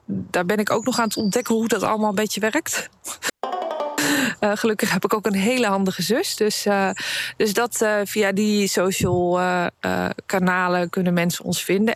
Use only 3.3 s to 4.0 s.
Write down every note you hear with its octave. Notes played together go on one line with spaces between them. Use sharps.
C4
F#4
E4
D#4
D4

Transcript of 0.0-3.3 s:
Daar ben ik ook nog aan het ontdekken hoe dat allemaal een beetje werkt.